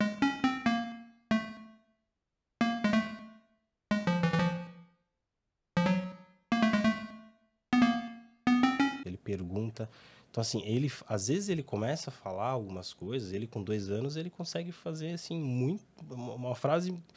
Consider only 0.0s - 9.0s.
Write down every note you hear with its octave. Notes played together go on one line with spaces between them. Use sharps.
G#3
C#4
C4
A#3
A3
A#3
G#3
A3
G#3
F3
E3
E3
F3
F3
F#3
A#3
A3
G#3
A3
B3
A#3
B3
C4
C#4